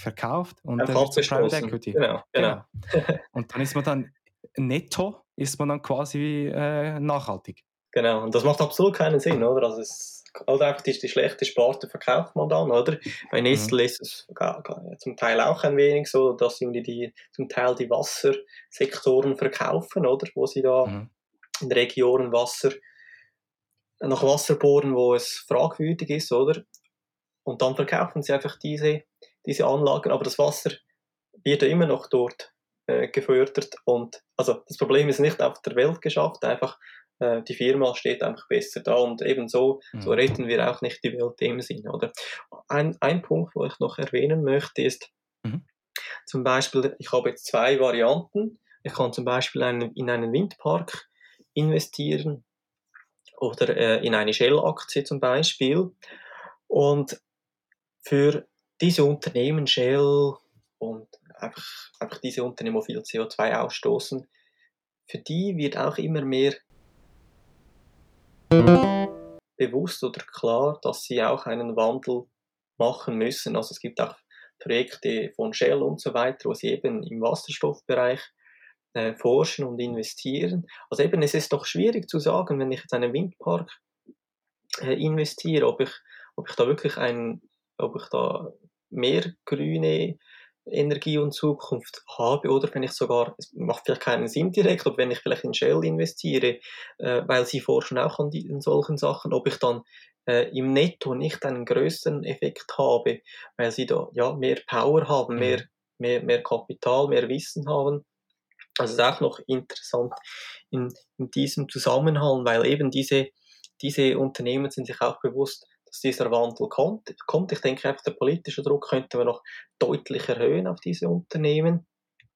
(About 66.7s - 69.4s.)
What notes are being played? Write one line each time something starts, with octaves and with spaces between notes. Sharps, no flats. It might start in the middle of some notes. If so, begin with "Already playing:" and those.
E3
A#2
F3
C4
G3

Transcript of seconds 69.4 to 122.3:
bewusst oder klar, dass sie auch einen Wandel machen müssen. Also es gibt auch Projekte von Shell und so weiter, wo sie eben im Wasserstoffbereich äh, forschen und investieren. Also eben, es ist doch schwierig zu sagen, wenn ich jetzt einen Windpark investiere, ob ich, ob ich da wirklich ein, ob ich da mehr grüne Energie und Zukunft habe oder wenn ich sogar, es macht vielleicht keinen Sinn direkt, ob wenn ich vielleicht in Shell investiere, äh, weil sie forschen auch an, die, an solchen Sachen, ob ich dann äh, im Netto nicht einen größeren Effekt habe, weil sie da ja mehr Power haben, mhm. mehr, mehr, mehr Kapital, mehr Wissen haben. Also ist auch noch interessant in, in diesem Zusammenhang, weil eben diese, diese Unternehmen sind sich auch bewusst, dass dieser Wandel kommt. kommt. Ich denke einfach, der politische Druck könnte man noch deutlich erhöhen auf diese Unternehmen,